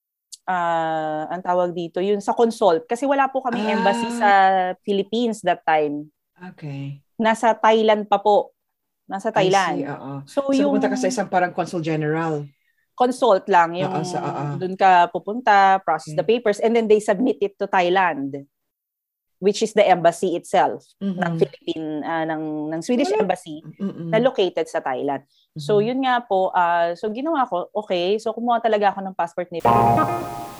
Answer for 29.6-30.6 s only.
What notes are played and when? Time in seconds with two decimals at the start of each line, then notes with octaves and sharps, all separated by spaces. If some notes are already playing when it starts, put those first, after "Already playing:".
29.65 C2 A#2 G#3 A#4
29.75 G#4
29.86 G#4
29.97 D#4
30.08 F4